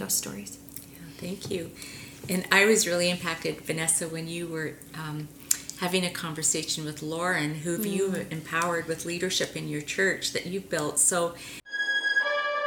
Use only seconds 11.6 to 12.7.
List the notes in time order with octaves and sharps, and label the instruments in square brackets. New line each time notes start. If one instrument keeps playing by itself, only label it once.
[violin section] G#6
D5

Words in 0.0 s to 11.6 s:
those stories. Yeah, thank you. And I was really impacted, Vanessa, when you were um, having a conversation with Lauren, who mm. you empowered with leadership in your church that you've built. So